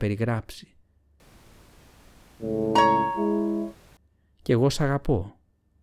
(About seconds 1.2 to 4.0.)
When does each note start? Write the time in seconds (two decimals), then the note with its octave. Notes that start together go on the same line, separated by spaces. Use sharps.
2.42 C#2 A2
2.75 C#5 A#5
3.16 G#3 E4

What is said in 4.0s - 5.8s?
Κι εγώ σ' αγαπώ.